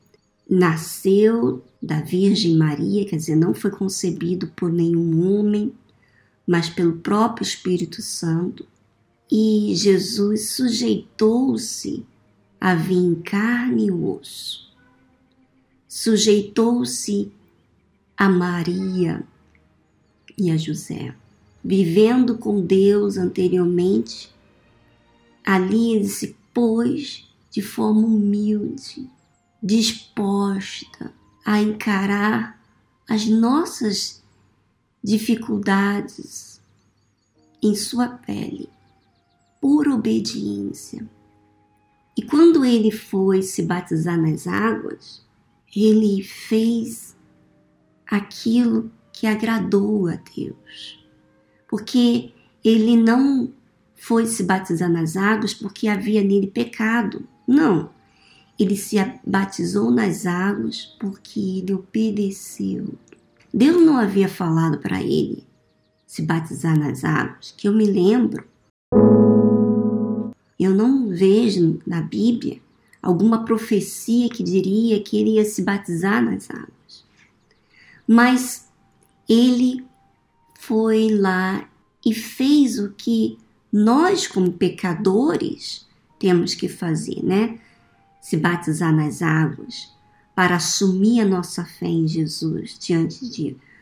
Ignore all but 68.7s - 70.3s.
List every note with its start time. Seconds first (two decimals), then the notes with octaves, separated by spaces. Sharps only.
68.92 A2 G#3 B3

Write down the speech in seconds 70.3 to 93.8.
eu não vejo na Bíblia alguma profecia que diria que ele ia se batizar nas águas. Mas ele foi lá e fez o que nós, como pecadores, temos que fazer, né? Se batizar nas águas para assumir a nossa fé em Jesus diante de,